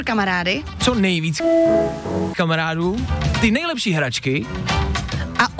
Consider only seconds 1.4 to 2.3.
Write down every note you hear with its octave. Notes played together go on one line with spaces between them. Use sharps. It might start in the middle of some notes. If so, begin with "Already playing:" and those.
Already playing: E4
D2 C#3 E3
F#1 F#2 C#3 E3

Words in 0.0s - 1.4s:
kamarády co nejvíc